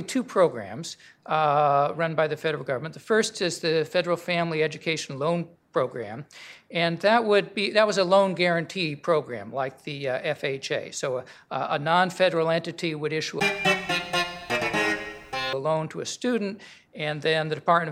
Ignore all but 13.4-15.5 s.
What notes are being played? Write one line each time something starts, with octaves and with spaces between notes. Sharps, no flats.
G3 G4
F#3 F#4
F3 F4
F3 F4
A#2 A#3
A2 A3
G#2 G#3
C3 C4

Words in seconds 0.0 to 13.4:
two programs uh, run by the federal government. The first is the Federal Family Education Loan program, and that would be that was a loan guarantee program like the uh, FHA. So a, a non-federal entity would issue